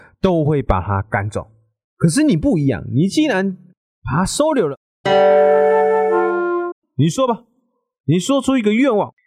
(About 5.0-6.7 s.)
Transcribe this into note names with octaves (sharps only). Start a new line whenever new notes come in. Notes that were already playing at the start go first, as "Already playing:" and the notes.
G3 A4 F#5
F4